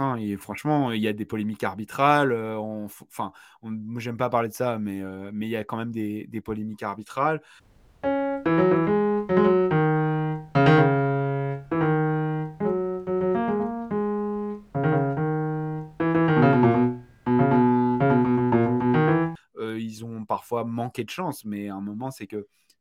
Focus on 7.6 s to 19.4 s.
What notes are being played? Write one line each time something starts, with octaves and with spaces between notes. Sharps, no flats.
C#4
E3
F#3
E3
G#3
F#3
G#3
F#3
D#3
C#3
D#3
C#3
E3
D#3
G#3
F#3
F#3
F#3
A#3
G#3
A#3
G#3
C#3
D#3
C#3
D#3
E3
E3
D#3
B2
C#3
B2
A#2
B2
B2
C#3
B2
C#3
B2
B2
B2
A#2
B2
B2
D#3
E3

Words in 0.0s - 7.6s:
Hein, et franchement, il y a des polémiques arbitrales. Euh, enfin, j'aime pas parler de ça, mais, euh, mais il y a quand même des, des polémiques arbitrales.